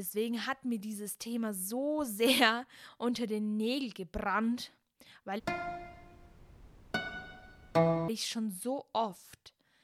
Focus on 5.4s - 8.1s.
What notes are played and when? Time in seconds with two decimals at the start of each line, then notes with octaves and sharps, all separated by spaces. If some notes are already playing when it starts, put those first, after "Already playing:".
5.47 F4
6.94 F#5
7.75 E3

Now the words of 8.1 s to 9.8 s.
ich schon so oft